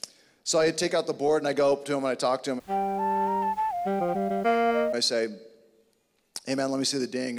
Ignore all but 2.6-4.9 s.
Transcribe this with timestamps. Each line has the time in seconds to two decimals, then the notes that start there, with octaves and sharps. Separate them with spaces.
2.69 G3 G5
2.99 A5
3.27 A#5
3.43 A5
3.57 A5
3.72 F5
3.86 G3 G5
4.01 F3
4.08 G5
4.15 G3 F5
4.30 G3
4.44 A#3 F5
4.74 D#5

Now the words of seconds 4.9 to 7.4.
I say, hey man, let me see the ding.